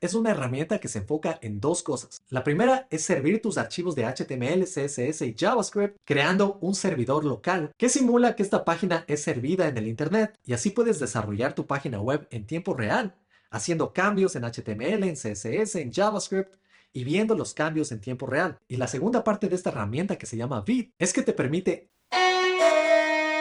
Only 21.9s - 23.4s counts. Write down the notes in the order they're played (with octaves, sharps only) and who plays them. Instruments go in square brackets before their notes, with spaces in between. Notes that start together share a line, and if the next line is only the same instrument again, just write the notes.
[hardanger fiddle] F#4 [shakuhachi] F#5
[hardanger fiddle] D#4 [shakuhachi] E5
[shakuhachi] D#5
E5